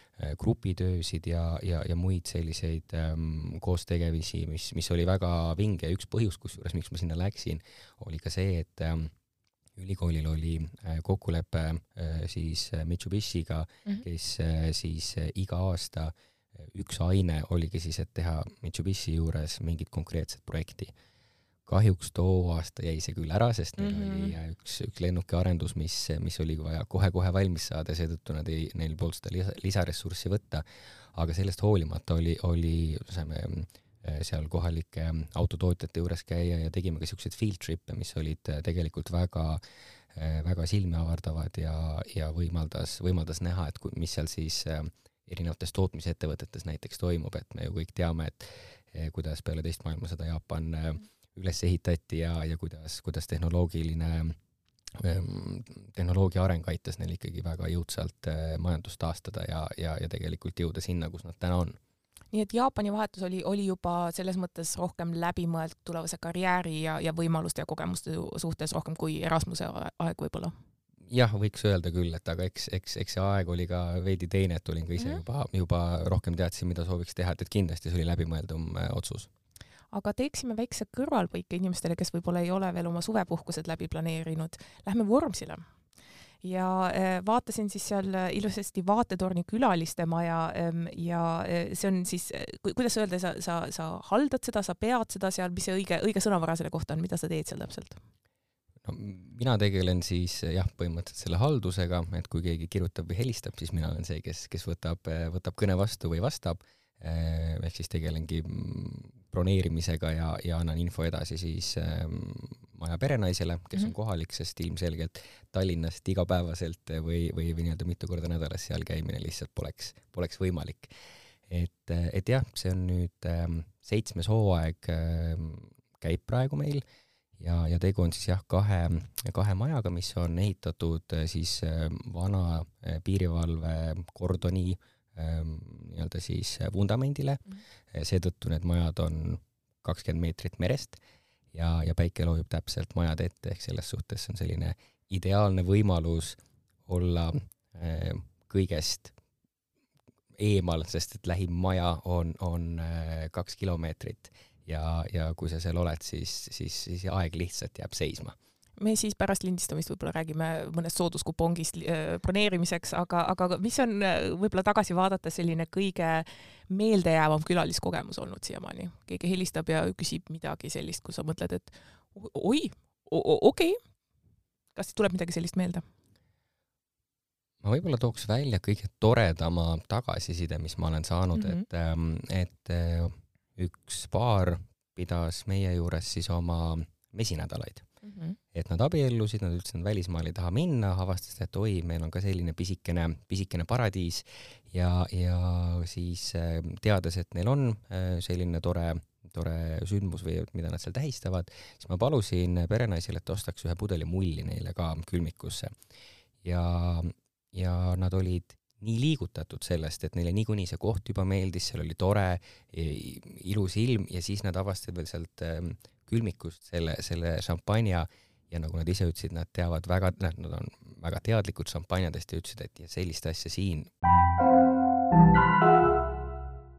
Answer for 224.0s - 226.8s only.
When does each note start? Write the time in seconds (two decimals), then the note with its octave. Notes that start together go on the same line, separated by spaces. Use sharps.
224.03 F2 G5 B5
224.38 C4 C5 F5 F#5
225.11 B1 E3 G3 A5
225.34 B5 C6 F6 F#6 B6
225.61 F4 G#4 E5 F#5 E6
225.82 C2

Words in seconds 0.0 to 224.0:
grupitöösid ja, ja, ja muid selliseid ähm, koostegevisi, mis, mis oli väga vinge, üks põhjus, kusjuures miks ma sinna läksin, oli ka see, et ähm, ülikoolil oli äh, kokkulepe äh, siis Mitsubishiga mm, -hmm. kes äh, siis äh, iga aasta äh, üks aine oligi siis, et teha Mitsubishi juures mingit konkreetset projekti. kahjuks too aasta jäi see küll ära, sest neil mm -hmm. oli üks, üks lennukiarendus, mis, mis oli vaja kohe-kohe valmis saada, seetõttu nad ei, neil polnud seda lisa, lisaressurssi võtta. aga sellest hoolimata oli, oli, saime seal kohalike autotootjate juures käia ja tegime ka siukseid field trip'e, mis olid tegelikult väga väga silmiavardavad ja, ja võimaldas, võimaldas näha, et kui, mis seal siis äh, erinevates tootmisettevõtetes näiteks toimub, et me ju kõik teame, et eh, kuidas peale teist maailmasõda Jaapan eh, üles ehitati ja, ja kuidas, kuidas tehnoloogiline ehm, tehnoloogia areng aitas neil ikkagi väga jõudsalt eh, majandust taastada ja, ja, ja tegelikult jõuda sinna, kus nad täna on. nii et Jaapani vahetus oli, oli juba selles mõttes rohkem läbimõeldud tulevase karjääri ja, ja võimaluste ja kogemuste suhtes rohkem kui Erasmuse aeg võib-olla jah, võiks öelda küll, et aga eks, eks, eks see aeg oli ka veidi teine, et olin ka ise mm -hmm. juba, juba rohkem teadsin, mida sooviks teha, et, et kindlasti see oli läbimõeldum äh, otsus. aga teeksime väikse kõrvalpõike inimestele, kes võib-olla ei ole veel oma suvepuhkused läbi planeerinud. Lähme Vormsile ja äh, vaatasin siis seal ilusasti Vaatetorni külaliste maja ähm, ja äh, see on siis, kuidas öelda, sa, sa, sa haldad seda, sa pead seda seal, mis see õige, õige sõnavara selle kohta on, mida sa teed seal täpselt? No mina tegelen siis jah, põhimõtteliselt selle haldusega, et kui keegi kirjutab või helistab, siis mina olen see, kes, kes võtab, võtab kõne vastu või vastab. ehk siis tegelengi broneerimisega ja, ja annan info edasi siis ähm, maja perenaisele, kes on mhm. kohalik, sest ilmselgelt Tallinnast igapäevaselt või, või, või nii-öelda mitu korda nädalas seal käimine lihtsalt poleks, poleks võimalik. et, et jah, see on nüüd ähm, seitsmes hooaeg ähm, käib praegu meil ja, ja tegu on siis jah, kahe, kahe majaga, mis on ehitatud äh, siis äh, vana äh, piirivalve kordoni ähm, nii-öelda siis vundamendile mm. -hmm. seetõttu need majad on kakskümmend meetrit merest ja, ja päike loojub täpselt majade ette, ehk selles suhtes on selline ideaalne võimalus olla kõigest eemal, sest et lähim maja on, on kaks kilomeetrit ja, ja kui sa seal oled, siis, siis, siis aeg lihtsalt jääb seisma me siis pärast lindistamist võib-olla räägime mõnest sooduskupongist äh, broneerimiseks, aga, aga mis on äh, võib-olla tagasi vaadates selline kõige meeldejäävam külaliskogemus olnud siiamaani? keegi helistab ja küsib midagi sellist, kus sa mõtled, et oi, okei okay., kas tuleb midagi sellist meelde? ma võib-olla tooks välja kõige toredama tagasiside, mis ma olen saanud mm, -hmm. et, et äh, üks paar pidas meie juures siis oma mesinädalaid mm. -hmm. et nad abiellusid, nad ütlesid, et nad välismaale ei taha minna, avastasid, et oi, meil on ka selline pisikene, pisikene paradiis ja, ja siis äh, teades, et neil on selline tore tore sündmus või mida nad seal tähistavad, siis ma palusin perenaisele, et ostaks ühe pudeli mulli neile ka külmikusse. ja, ja nad olid nii liigutatud sellest, et neile niikuinii see koht juba meeldis, seal oli tore, ilus ilm ja siis nad avastasid veel sealt ähm, külmikust selle, selle šampanja ja nagu nad ise ütlesid, nad teavad väga, noh, nad on väga teadlikud šampanjadest ja ütlesid, et ja sellist asja siin